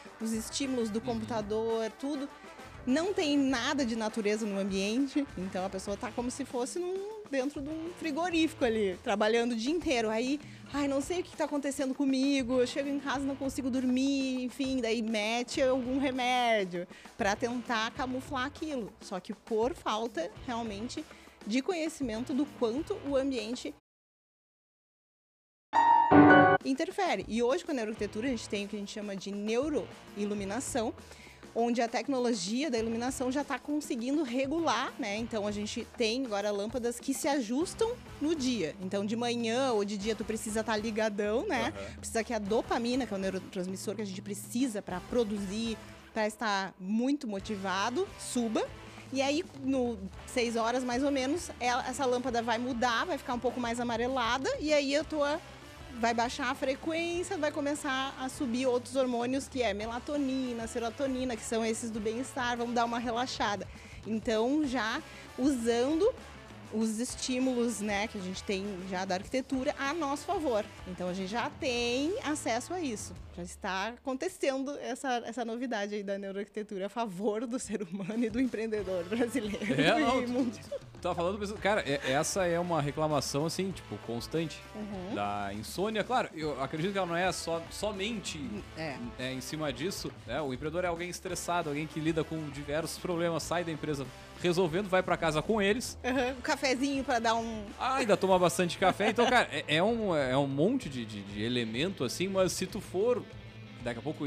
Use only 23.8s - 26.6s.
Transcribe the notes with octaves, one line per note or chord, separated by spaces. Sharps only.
A5 A#5
G#2 D3 D#3 D4 F#4 G4
F#4 G4 C#5 F#6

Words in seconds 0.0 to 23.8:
os estímulos do uhum. computador, tudo não tem nada de natureza no ambiente, então a pessoa tá como se fosse num, dentro de um frigorífico ali, trabalhando o dia inteiro. Aí, ai, não sei o que está acontecendo comigo, eu chego em casa não consigo dormir, enfim, daí mete algum remédio para tentar camuflar aquilo. Só que por falta realmente de conhecimento do quanto o ambiente